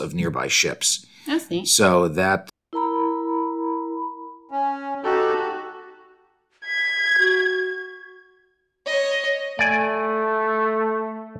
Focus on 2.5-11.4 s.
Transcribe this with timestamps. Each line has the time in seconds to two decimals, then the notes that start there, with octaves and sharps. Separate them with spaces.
2.73 E4 A#4 A#5 B5
4.51 C#4
5.04 D#4 F#4 G4 A4
6.66 G#6 B6
7.19 F#4
8.86 C#5 D#5
9.59 A3 D5 G#5